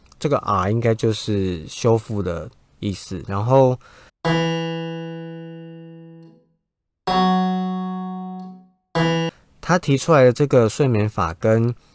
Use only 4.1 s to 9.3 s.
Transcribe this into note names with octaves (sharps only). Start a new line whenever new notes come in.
E3
F#3
E3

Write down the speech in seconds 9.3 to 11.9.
他提出来的这个睡眠法跟